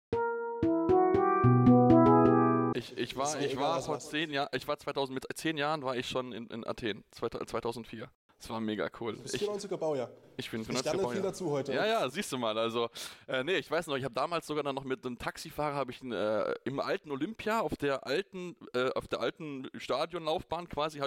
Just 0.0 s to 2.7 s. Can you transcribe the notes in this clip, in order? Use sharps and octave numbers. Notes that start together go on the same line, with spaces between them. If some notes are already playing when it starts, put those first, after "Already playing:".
A#4
E4
F#4
G4
B2
B3
E4
G#4
G4